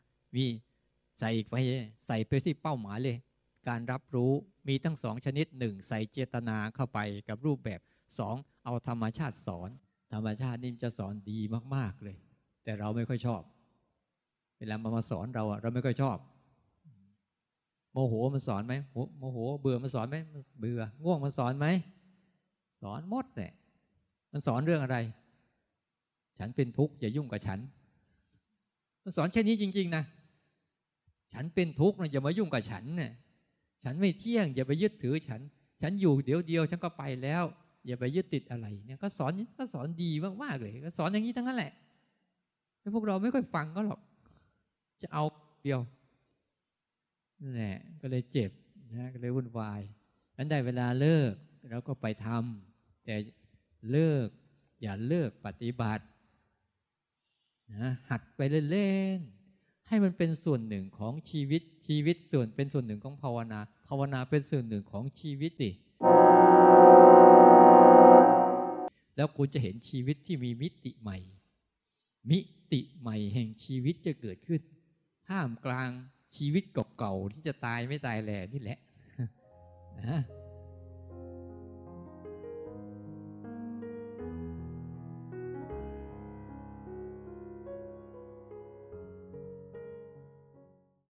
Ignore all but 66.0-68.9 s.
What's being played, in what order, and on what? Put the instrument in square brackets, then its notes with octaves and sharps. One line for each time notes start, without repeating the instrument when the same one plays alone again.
[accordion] B2 F3 F#3 B3 C4 D#4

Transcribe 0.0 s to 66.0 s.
มีใส่ไปใส่ไปที่เป้าหมายเลยการรับรู้มีทั้งสองชนิดหนึ่งใส่เจตนาเข้าไปกับรูปแบบสองเอาธรรมชาติสอนธรรมชาตินี่จะสอนดีมาก ๆเลยแต่เราไม่ค่อยชอบเวลามามาสอนเราอะเราไม่ค่อยชอบโมโหมันสอนไหมโมโห เบื่อมันสอนไหมเบื่อ ง่วงมันสอนไหมสอนมดเลยมันสอนเรื่องอะไรฉันเป็นทุกข์อย่ายุ่งกับฉันมันสอนแค่นี้จริง ๆ นะฉันเป็นทุกข์นะอย่ามายุ่งกับฉันเนี่ยฉันไม่เที่ยงอย่าไปยึดถือฉันฉันอยู่เดี๋ยวเดียวฉันก็ไปแล้วอย่าไปยึดติดอะไรเนี่ยก็สอนก็สอนดีมากๆเลย ก็สอนอย่างนี้ทั้งนั้นแหละแต่พวกเราไม่ค่อยฟังก็หรอกจะเอาเดียวนั่นแหละก็เลยเจ็บนะก็เลยวุ่นวายนั้นได้เวลาเลิกเราก็ไปทำแต่เลิกอย่าเลิกปฏิบัตินะหัดไปเล่นๆให้มันเป็นส่วนหนึ่งของชีวิตชีวิตส่วนเป็นส่วนหนึ่งของภาวนา ภาวนาเป็นส่วนหนึ่งของชีวิตสิ